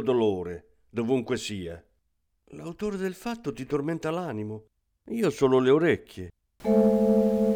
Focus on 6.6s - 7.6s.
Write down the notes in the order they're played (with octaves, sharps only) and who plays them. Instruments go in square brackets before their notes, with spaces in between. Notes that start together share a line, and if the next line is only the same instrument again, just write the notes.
[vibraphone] G#3 A3 A4 C5 E5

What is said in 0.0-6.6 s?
dolore, dovunque sia? L'autore del fatto ti tormenta l'animo, io solo le orecchie.